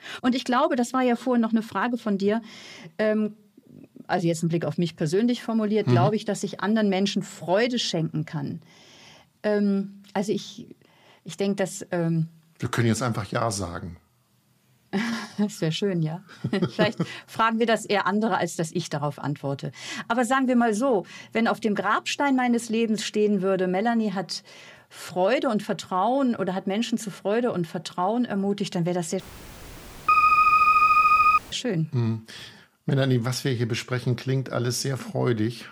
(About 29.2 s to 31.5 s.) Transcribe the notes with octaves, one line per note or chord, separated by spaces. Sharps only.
D#6